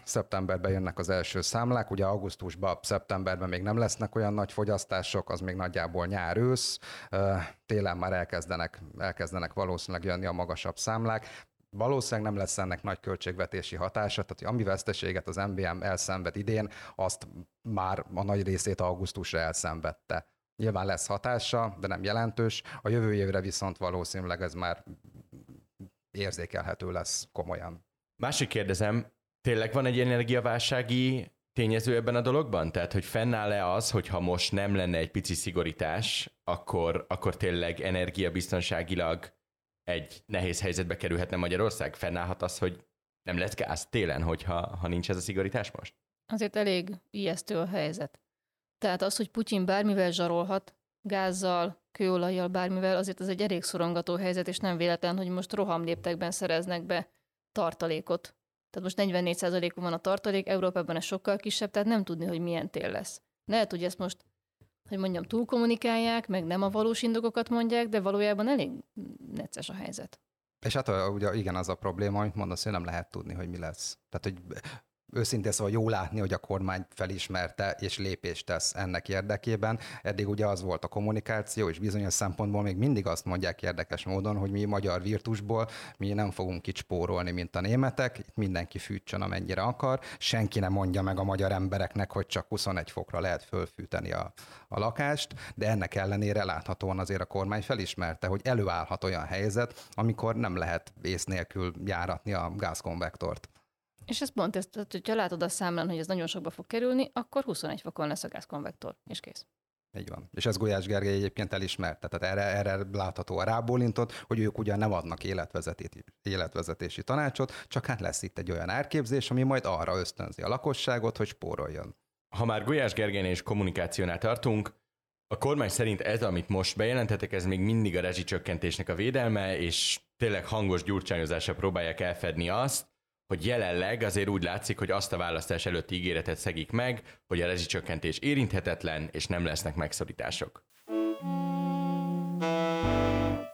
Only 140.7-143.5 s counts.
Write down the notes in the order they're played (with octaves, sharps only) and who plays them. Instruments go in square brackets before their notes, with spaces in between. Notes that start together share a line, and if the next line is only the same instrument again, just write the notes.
[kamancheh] A3 C#5 [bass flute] E4
[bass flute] F3 [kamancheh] C#4
[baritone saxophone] E3 [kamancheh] E5
[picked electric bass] G1 [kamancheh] D5 E5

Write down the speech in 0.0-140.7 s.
szeptemberben jönnek az első számlák, ugye augusztusban, szeptemberben még nem lesznek olyan nagy fogyasztások, az még nagyjából nyár-ősz, télen már elkezdenek, elkezdenek valószínűleg jönni a magasabb számlák, valószínűleg nem lesz ennek nagy költségvetési hatása, tehát ami veszteséget az MVM elszenved idén, azt már a nagy részét augusztusra elszenvedte. Nyilván lesz hatása, de nem jelentős. A jövő évre viszont valószínűleg ez már érzékelhető lesz komolyan. Másik kérdezem, tényleg van egy energiaválsági tényező ebben a dologban? Tehát, hogy fennáll-e az, hogy ha most nem lenne egy pici szigorítás, akkor, akkor tényleg energiabiztonságilag egy nehéz helyzetbe kerülhetne Magyarország? Fennállhat az, hogy nem lesz gáz télen, hogyha ha nincs ez a szigorítás most? Azért elég ijesztő a helyzet. Tehát az, hogy Putyin bármivel zsarolhat, gázzal, kőolajjal, bármivel, azért ez egy elég szorongató helyzet, és nem véletlen, hogy most rohamléptekben szereznek be tartalékot. Tehát most 44%-on van a tartalék, Európában ez sokkal kisebb, tehát nem tudni, hogy milyen tél lesz. Lehet, hogy ezt most, hogy mondjam, túlkommunikálják, meg nem a valós indokokat mondják, de valójában elég necces a helyzet. És hát ugye igen, az a probléma, amit mondasz, hogy nem lehet tudni, hogy mi lesz. Tehát, hogy őszintén szóval jó látni, hogy a kormány felismerte és lépést tesz ennek érdekében. Eddig ugye az volt a kommunikáció, és bizonyos szempontból még mindig azt mondják érdekes módon, hogy mi magyar virtusból mi nem fogunk kicspórolni, mint a németek, itt mindenki fűtsön, amennyire akar, senki nem mondja meg a magyar embereknek, hogy csak 21 fokra lehet fölfűteni a, a lakást, de ennek ellenére láthatóan azért a kormány felismerte, hogy előállhat olyan helyzet, amikor nem lehet ész nélkül járatni a gázkonvektort. És ez pont ezt, hogyha látod a számlán, hogy ez nagyon sokba fog kerülni, akkor 21 fokon lesz a gázkonvektor, és kész. Így van. És ez Gulyás Gergely egyébként elismerte, tehát erre, erre látható a rábólintot, hogy ők ugyan nem adnak életvezetési, életvezetési tanácsot, csak hát lesz itt egy olyan árképzés, ami majd arra ösztönzi a lakosságot, hogy spóroljon. Ha már Gulyás Gergelynél és kommunikációnál tartunk, a kormány szerint ez, amit most bejelentetek, ez még mindig a rezsicsökkentésnek a védelme, és tényleg hangos gyurcsányozással próbálják elfedni azt, hogy jelenleg azért úgy látszik, hogy azt a választás előtti ígéretet szegik meg, hogy a rezsicsökkentés érinthetetlen, és nem lesznek megszorítások.